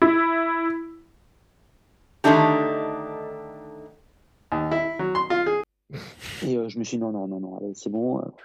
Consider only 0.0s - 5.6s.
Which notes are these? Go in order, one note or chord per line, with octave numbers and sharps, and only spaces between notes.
E4
D3 D#3 A3 D4 D#4 G4
D#2
E4
F#3
C6
F4
G#4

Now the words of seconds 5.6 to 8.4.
Et euh, je me suis dit, non, non, non, non, c'est bon, euh,